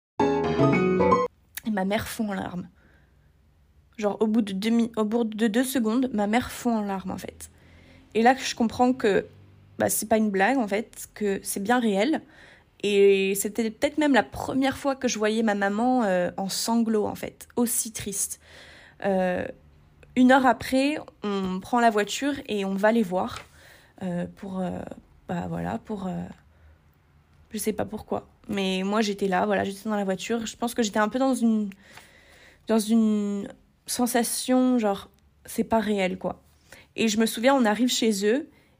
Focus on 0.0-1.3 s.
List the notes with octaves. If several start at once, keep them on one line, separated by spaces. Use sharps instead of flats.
E2 C#4 G#4 A5
D#2
C#3 E4 A4 D#6
F#3 F#4 C#7 D#7
F2 C#4 B4
B4 C6